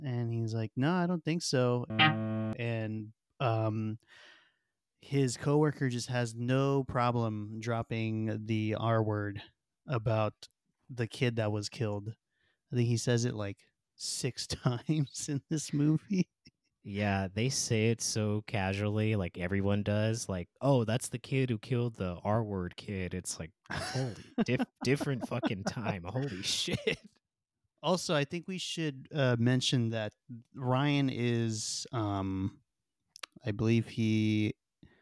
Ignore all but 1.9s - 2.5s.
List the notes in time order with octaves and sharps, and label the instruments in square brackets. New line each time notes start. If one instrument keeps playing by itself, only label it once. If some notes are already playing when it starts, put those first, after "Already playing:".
Already playing: [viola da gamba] A2
[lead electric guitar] D#3